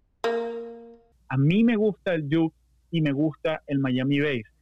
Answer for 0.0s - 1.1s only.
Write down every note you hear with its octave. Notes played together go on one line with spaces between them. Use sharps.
A#3